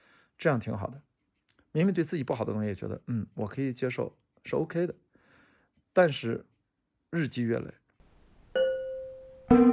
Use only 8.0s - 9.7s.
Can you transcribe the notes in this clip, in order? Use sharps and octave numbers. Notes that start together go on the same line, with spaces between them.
C5
B3 C4 A#4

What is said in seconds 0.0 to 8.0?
这样挺好的。明明对自己不好的东西也觉得，嗯，我可以接受，是 OK 的。但是日积月累，